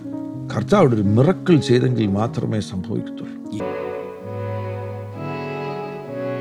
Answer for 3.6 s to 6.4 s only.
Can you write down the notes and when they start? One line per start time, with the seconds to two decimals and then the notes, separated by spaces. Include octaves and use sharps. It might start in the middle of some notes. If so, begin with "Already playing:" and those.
Already playing: F#2 D3 F#3 B3
4.20 G#2 F#3 B3
5.14 D3 F#3 B3 E4 G#4
6.09 B2 F#3 C#4 G#4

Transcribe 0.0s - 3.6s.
കർത്താവ് ഒരു മിറക്കിൾ ചെയ്തെങ്കിൽ മാത്രമേ സംഭവിക്കത്തുള്ളൂ.